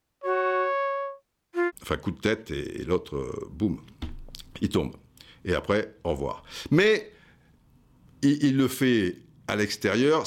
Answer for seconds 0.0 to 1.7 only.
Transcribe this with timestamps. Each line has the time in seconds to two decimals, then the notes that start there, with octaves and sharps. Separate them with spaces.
0.24 F#4 C#5
1.55 F4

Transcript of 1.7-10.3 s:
Enfin, coup de tête et, l'autre, euh, boum, il tombe et après, au revoir. Mais il, le fait à l'extérieur.